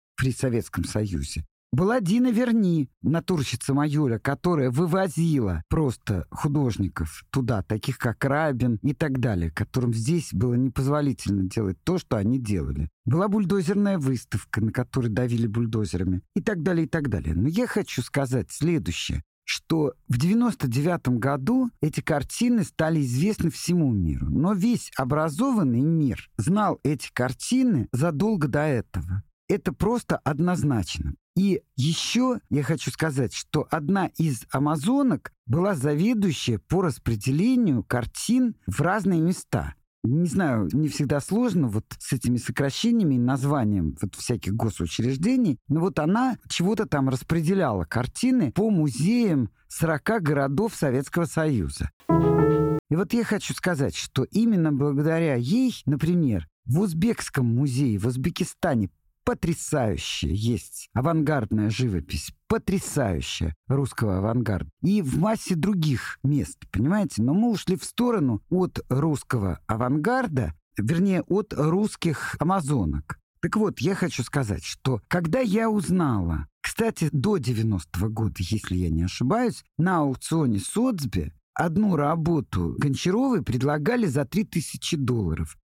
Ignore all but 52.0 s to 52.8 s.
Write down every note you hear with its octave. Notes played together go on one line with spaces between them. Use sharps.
E2 C#3 E3 E4
G#4
D#2 D#3 A4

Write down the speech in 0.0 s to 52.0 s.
при Советском Союзе была Дина Верни, натурщица Майоля, которая вывозила просто художников туда, таких как Рабин и так далее, которым здесь было непозволительно делать то, что они делали. Была бульдозерная выставка, на которой давили бульдозерами и так далее, и так далее. Но я хочу сказать следующее что в 99 году эти картины стали известны всему миру. Но весь образованный мир знал эти картины задолго до этого. Это просто однозначно. И еще я хочу сказать, что одна из амазонок была заведующая по распределению картин в разные места. Не знаю, не всегда сложно вот с этими сокращениями и названием вот всяких госучреждений, но вот она чего-то там распределяла картины по музеям 40 городов Советского Союза.